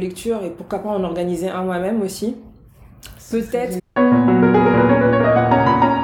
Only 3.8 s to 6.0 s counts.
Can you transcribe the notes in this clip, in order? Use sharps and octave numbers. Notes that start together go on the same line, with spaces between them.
B3 C#5
A#2
F#3
A#2 A#4
B3 G#4
A#4
A#2 B4
C#4 C#5
A#2 B4
C#5
A#3 D#5
A#2 F#5
C#4 A#5
A#2 B5
C#4 A#5